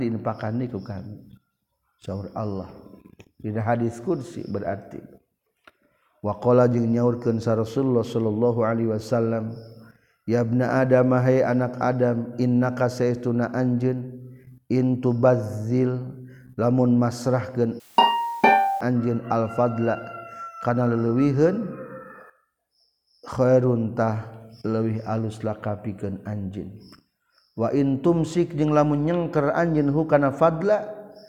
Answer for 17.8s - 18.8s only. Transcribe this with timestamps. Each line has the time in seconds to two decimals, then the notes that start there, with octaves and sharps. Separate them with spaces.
17.98 A#5
18.44 D5 F#5 G5 A5